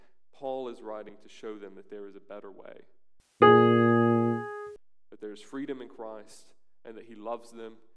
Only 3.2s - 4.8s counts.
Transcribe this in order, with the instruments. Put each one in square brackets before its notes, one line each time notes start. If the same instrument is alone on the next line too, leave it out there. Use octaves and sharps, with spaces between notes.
[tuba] A#2 [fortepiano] G#4